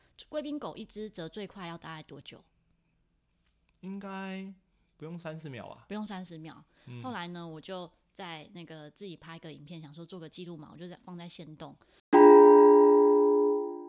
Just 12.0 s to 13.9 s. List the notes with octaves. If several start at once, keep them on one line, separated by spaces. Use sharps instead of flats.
D4 F4 G#4 G5 A#5 B5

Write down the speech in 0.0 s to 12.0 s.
贵宾狗一只折最快要大概多久？应该不用三十秒啊？不用三十秒。嗯、后来呢，我就在那个自己拍个影片，想说做个记录嘛，我就在放在线动。